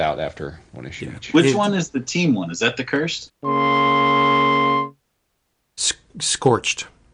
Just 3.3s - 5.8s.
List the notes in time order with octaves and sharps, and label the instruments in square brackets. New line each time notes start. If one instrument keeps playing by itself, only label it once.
[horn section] C#3 A#3 C6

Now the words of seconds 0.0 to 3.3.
out after one issue each. Which It- one is the team one? Is that the cursed?